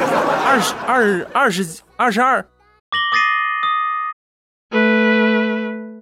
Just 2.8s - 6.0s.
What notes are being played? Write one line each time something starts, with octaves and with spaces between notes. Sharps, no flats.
D6 A#6 F#7 G7
D6 D#6 A6 A#6 C7 D#7
D#6
A3 B4